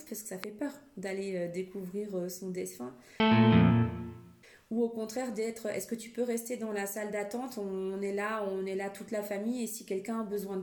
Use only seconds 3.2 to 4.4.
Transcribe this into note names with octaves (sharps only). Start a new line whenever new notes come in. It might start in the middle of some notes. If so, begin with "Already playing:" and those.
Already playing: A3 A4
A#2
F2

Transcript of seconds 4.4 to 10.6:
ou au contraire d'être est-ce que tu peux rester dans la salle d'attente? On est là on est là toute la famille et si quelqu'un a besoin de